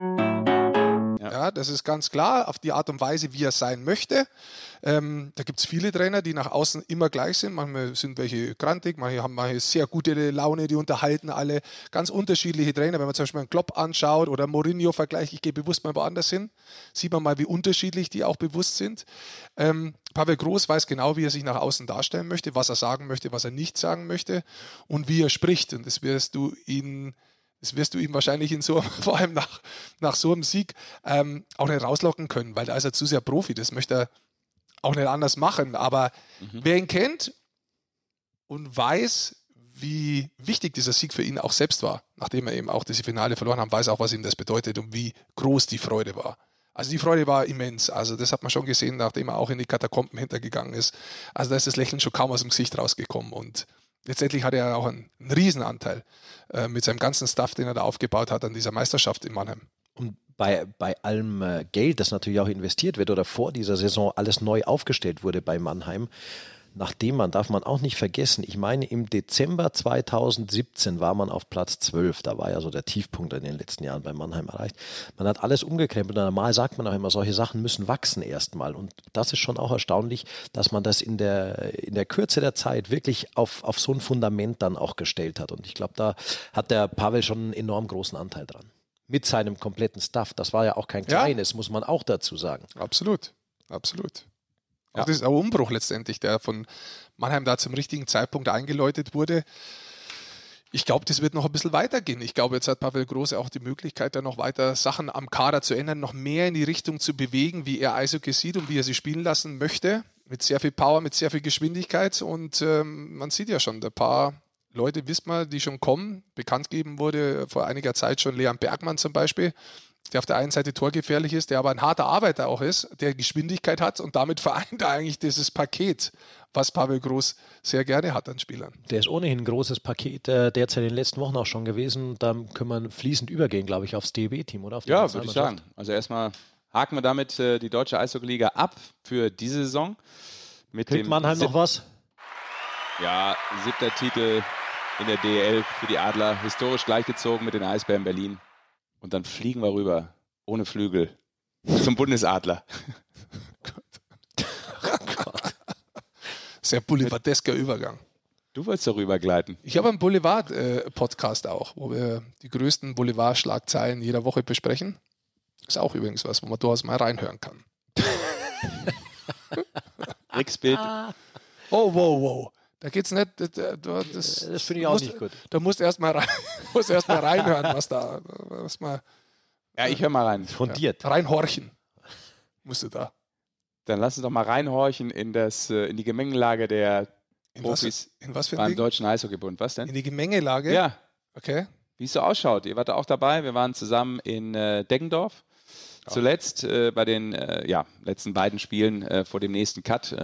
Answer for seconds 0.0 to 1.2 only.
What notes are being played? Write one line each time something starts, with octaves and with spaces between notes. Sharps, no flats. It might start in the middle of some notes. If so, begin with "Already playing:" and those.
Already playing: F#3
A2 E4
C#4 F#4
A2 G#4